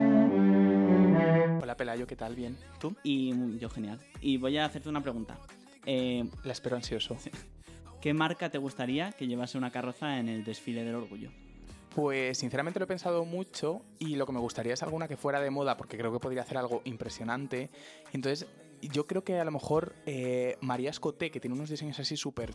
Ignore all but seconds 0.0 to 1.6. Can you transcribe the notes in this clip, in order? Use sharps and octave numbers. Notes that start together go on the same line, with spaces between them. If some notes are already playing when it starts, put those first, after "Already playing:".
Already playing: C#3 A3
G2 G3
F#3
E3